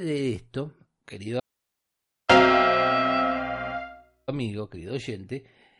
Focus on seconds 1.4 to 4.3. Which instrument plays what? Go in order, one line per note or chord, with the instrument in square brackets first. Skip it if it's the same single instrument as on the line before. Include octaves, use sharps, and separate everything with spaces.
[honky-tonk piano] B1 C4 [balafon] F#4 A#5 [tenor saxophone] E5 [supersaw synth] F5